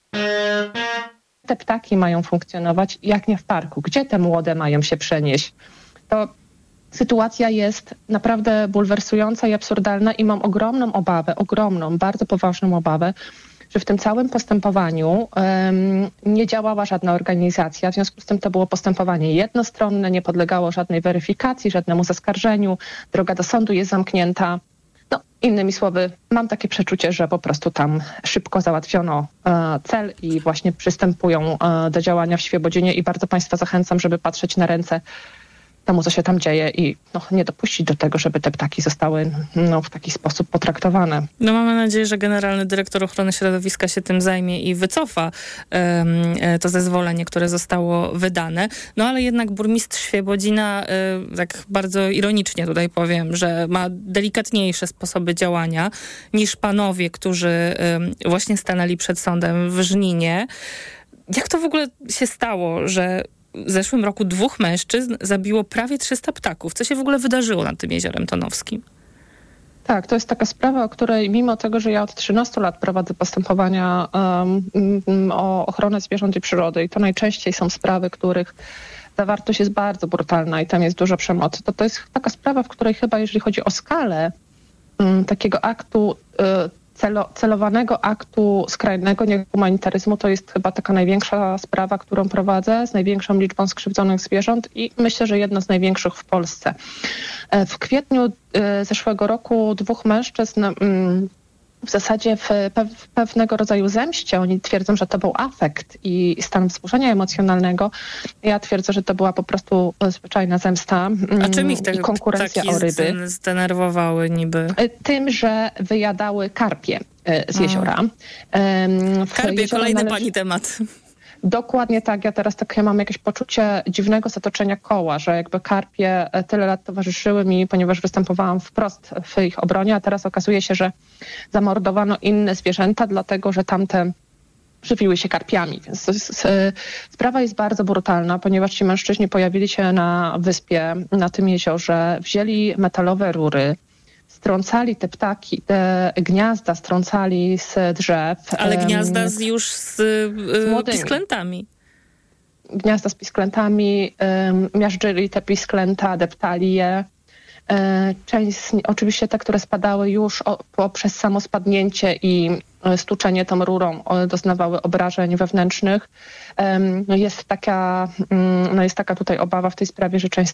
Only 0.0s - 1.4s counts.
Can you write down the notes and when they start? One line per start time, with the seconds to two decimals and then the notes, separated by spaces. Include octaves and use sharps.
0.14 G#3
0.75 A#3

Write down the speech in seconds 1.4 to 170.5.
te ptaki mają funkcjonować, jak nie w parku, gdzie te młode mają się przenieść. To sytuacja jest naprawdę bulwersująca i absurdalna i mam ogromną obawę, ogromną, bardzo poważną obawę, że w tym całym postępowaniu um, nie działała żadna organizacja, w związku z tym to było postępowanie jednostronne, nie podlegało żadnej weryfikacji, żadnemu zaskarżeniu, droga do sądu jest zamknięta. Innymi słowy, mam takie przeczucie, że po prostu tam szybko załatwiono e, cel i właśnie przystępują e, do działania w Świebodzinie i bardzo Państwa zachęcam, żeby patrzeć na ręce temu, co się tam dzieje i no, nie dopuścić do tego, żeby te ptaki zostały no, w taki sposób potraktowane. No mamy nadzieję, że generalny dyrektor ochrony środowiska się tym zajmie i wycofa um, to zezwolenie, które zostało wydane. No ale jednak burmistrz Świebodzina, um, tak bardzo ironicznie tutaj powiem, że ma delikatniejsze sposoby działania niż panowie, którzy właśnie stanęli przed sądem w Żninie. Jak to w ogóle się stało, że w zeszłym roku dwóch mężczyzn zabiło prawie 300 ptaków. Co się w ogóle wydarzyło nad tym jeziorem Tonowskim? Tak, to jest taka sprawa, o której mimo tego, że ja od 13 lat prowadzę postępowania um, o ochronę zwierząt i przyrody i to najczęściej są sprawy, których zawartość jest bardzo brutalna i tam jest dużo przemocy, to to jest taka sprawa, w której chyba jeżeli chodzi o skalę um, takiego aktu, y, celo, celowanego aktu skrajnego niehumanitaryzmu to jest chyba taka największa sprawa, którą prowadzę z największą liczbą skrzywdzonych zwierząt i myślę, że jedna z największych w Polsce. E, w kwietniu e, zeszłego roku dwóch mężczyzn mm, w zasadzie w pewnego rodzaju zemście. Oni twierdzą, że to był afekt i stan wzburzenia emocjonalnego. Ja twierdzę, że to była po prostu zwyczajna zemsta A czym ich i te konkurencja o ryby. zdenerwowały niby? Tym, że wyjadały karpie e, z jeziora. W Karpie, jezioro kolejny należy- pani temat. Dokładnie tak. Ja teraz takie mam jakieś poczucie dziwnego zatoczenia koła, że jakby karpie e, tyle lat towarzyszyły mi, ponieważ występowałam wprost w ich obronie, a teraz okazuje się, że zamordowano inne zwierzęta, dlatego że tamte żywiły się karpiami. Więc jest, e, sprawa jest bardzo brutalna, ponieważ ci mężczyźni pojawili się na wyspie, na tym jeziorze, wzięli metalowe rury, strącali te ptaki, te gniazda strącali z drzew. Ale gniazda z, już z, y, młodymi. pisklętami. gniazda z pisklętami, miażdżyli te pisklęta, deptali je. E, Część, z, oczywiście te, które spadały już o, poprzez samo spadnięcie i stuczenie tą rurą doznawały obrażeń wewnętrznych. No Jest taka, mm, no jest taka tutaj obawa w tej sprawie, że część z